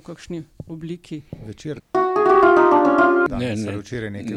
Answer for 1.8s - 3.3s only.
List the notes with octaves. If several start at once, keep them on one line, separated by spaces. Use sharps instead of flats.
F#4
G#4
F#4 G4
F4
D#4
D4
C#4
F4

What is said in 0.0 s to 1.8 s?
kakšni obliki? Večer,